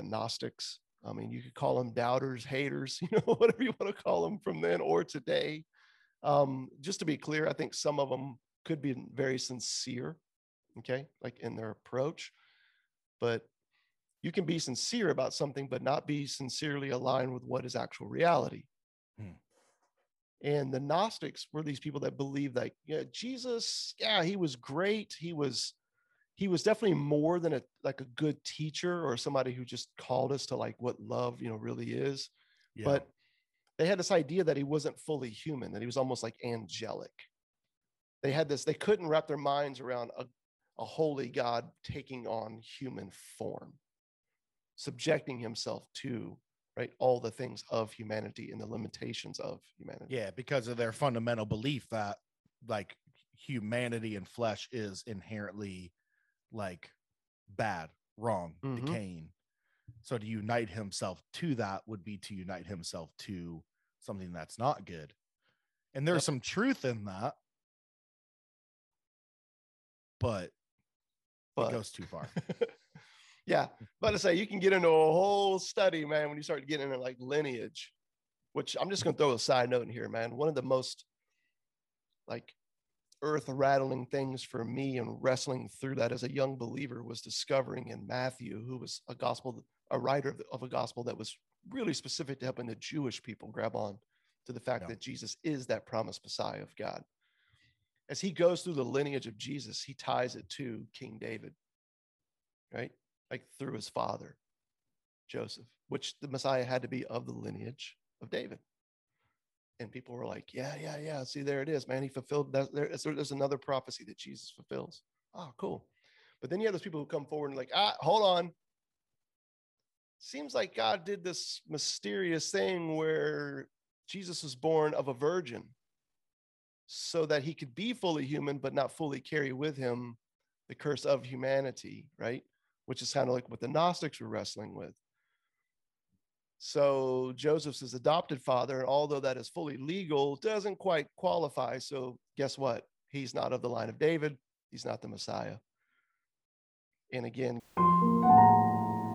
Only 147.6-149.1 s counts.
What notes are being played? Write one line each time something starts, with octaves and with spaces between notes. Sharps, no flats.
F3 C6
A#3
F#5
A2 A5
A#5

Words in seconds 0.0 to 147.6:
Gnostics. I mean, you could call them doubters, haters, you know, whatever you want to call them from then or today. Um, just to be clear, I think some of them could be very sincere, okay, like in their approach. But you can be sincere about something, but not be sincerely aligned with what is actual reality. Hmm. And the Gnostics were these people that believed that, yeah, Jesus, yeah, he was great. He was, he was definitely more than a like a good teacher or somebody who just called us to like what love, you know, really is. Yeah. but they had this idea that he wasn't fully human that he was almost like angelic. They had this they couldn't wrap their minds around a, a holy god taking on human form subjecting himself to right all the things of humanity and the limitations of humanity. Yeah, because of their fundamental belief that like humanity and flesh is inherently like bad, wrong, Mhm. decaying. So to unite himself to that would be to unite himself to something that's not good. And there's some truth in that, but, but it goes too far. yeah but to say you can get into a whole study man when you start getting into like lineage which i'm just going to throw a side note in here man one of the most like earth rattling things for me and wrestling through that as a young believer was discovering in matthew who was a gospel a writer of, a gospel that was really specific to helping the jewish people grab on to the fact Yeah. that jesus is that promised messiah of god as he goes through the lineage of jesus he ties it to king david right? Like through his father. Joseph, which the Messiah had to be of the lineage of David. And people were like, yeah, yeah, yeah. See, there it is, man. He fulfilled that. There's, there's another prophecy that Jesus fulfills. Oh, cool. But then you have those people who come forward and like, ah, hold on. Seems like God did this mysterious thing where Jesus was born of a virgin so that he could be fully human, but not fully carry with him the curse of humanity, right? Which is kind of like what the Gnostics were wrestling with. So Joseph's his adopted father, and although that is fully legal, doesn't quite qualify. So guess what? He's not of the line of David. He's not the Messiah. And again,